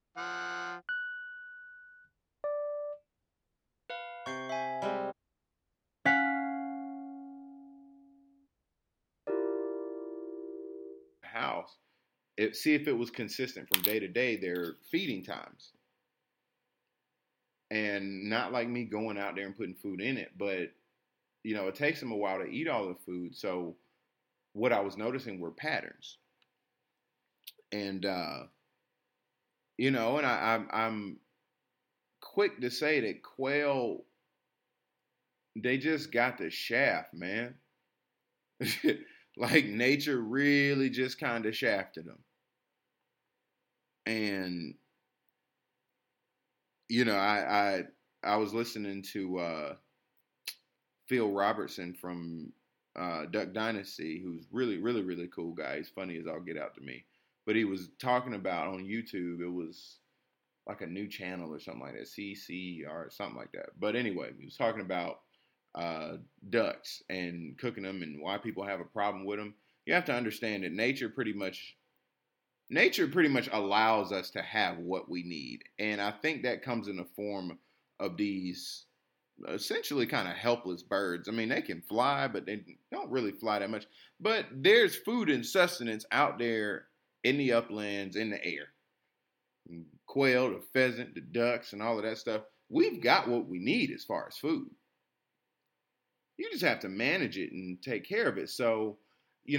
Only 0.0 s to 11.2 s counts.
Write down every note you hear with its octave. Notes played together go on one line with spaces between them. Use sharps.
F3 F#5
F#6
D5
B4 F5
C3 C#6 G6 C7
E5 G#5
G3 G#3 C4
C#4 F5 F#5 B6
E4 F4 G4 A#4 D5